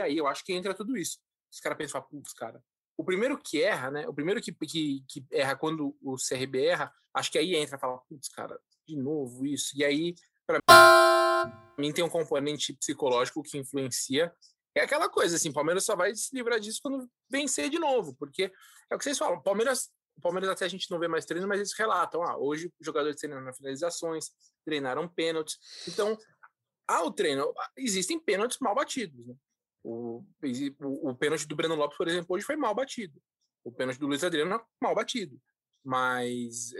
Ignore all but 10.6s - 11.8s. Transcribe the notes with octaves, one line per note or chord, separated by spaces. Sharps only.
F4 E5 F5 G5